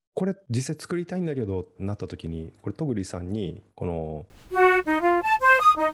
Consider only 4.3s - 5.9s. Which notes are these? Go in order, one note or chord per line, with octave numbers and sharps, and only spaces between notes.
F#4
D#4
F4
A5
C5
D#6
D#4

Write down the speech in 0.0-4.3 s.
これ実際作りたいんだけどなった時に、これ、戸栗さんにこの